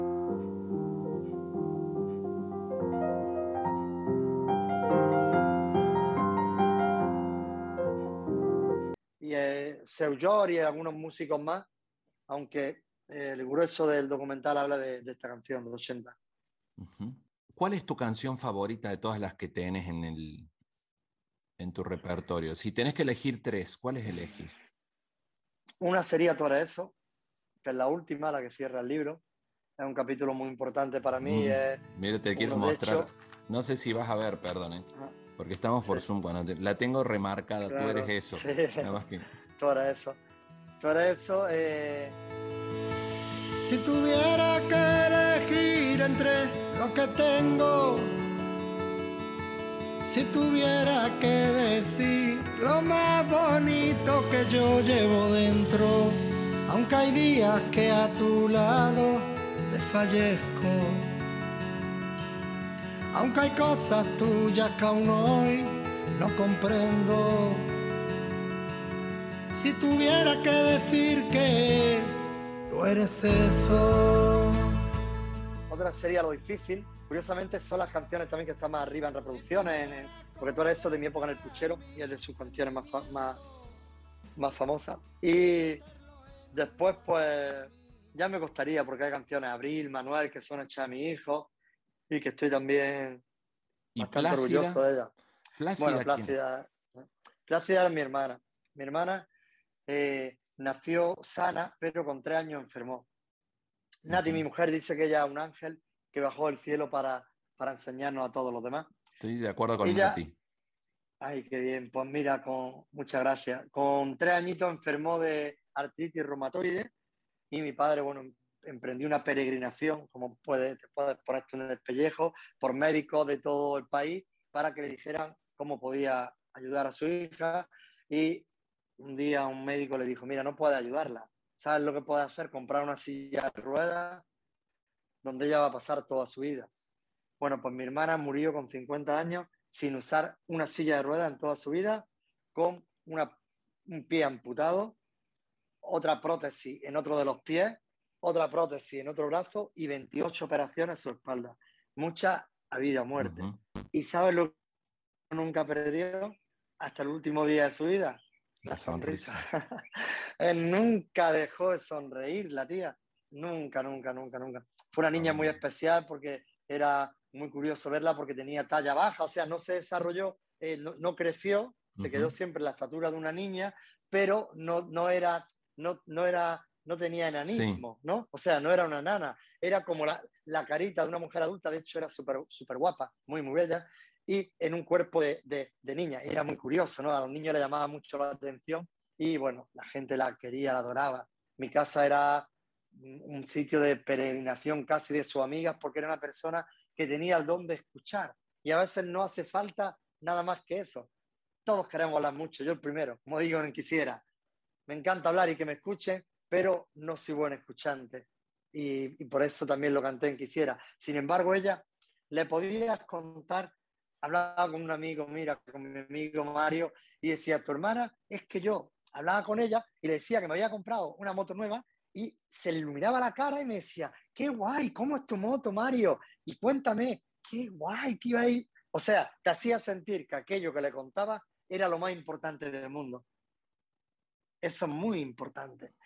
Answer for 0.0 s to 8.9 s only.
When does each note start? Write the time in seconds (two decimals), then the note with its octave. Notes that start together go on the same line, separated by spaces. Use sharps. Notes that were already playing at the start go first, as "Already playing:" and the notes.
Already playing: F2 F3
0.28 G2 A#4
0.70 D#3 G3
1.05 A#4
1.11 F2 G4
1.32 F4
1.53 D#3 G3 F4
1.75 F4
1.95 G2 G4
2.24 F4
2.37 G3
2.51 G4
2.70 C5
2.80 F2 A#4
2.92 F5
3.01 D#5
3.07 C5
3.22 F3
3.35 D#5
3.55 G5
3.64 F2 A#5
4.06 C3 G3
4.48 G2 G5
4.69 F5
4.82 A#4
4.90 D#3 G3 C5
5.12 F5
5.32 F2 F5
5.74 C3 G3 G5
5.95 A#5
6.16 G2 C6
6.37 A#5
6.58 G3 G5
6.79 F5
7.00 F2
7.42 F3
7.77 C5
7.84 F2 A#4
8.06 F4
8.27 C3 G3 D#4
8.42 G4
8.48 F4
8.62 G4
8.69 F2 A#4